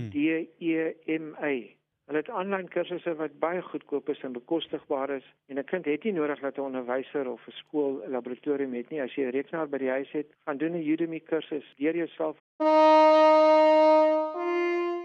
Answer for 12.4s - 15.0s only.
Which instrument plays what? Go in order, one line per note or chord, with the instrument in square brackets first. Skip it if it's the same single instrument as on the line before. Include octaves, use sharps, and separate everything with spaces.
[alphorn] D#4
F4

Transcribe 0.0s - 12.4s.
U D E M A. Hulle het aanlyn kursusse wat baie goedkoop is en bekostigbaar is en 'n kind het nie nodig dat 'n onderwyser of 'n skool 'n laboratorium het nie. As jy 'n rekenaar by die huis het, gaan doen 'n Udemy kursus deur jouself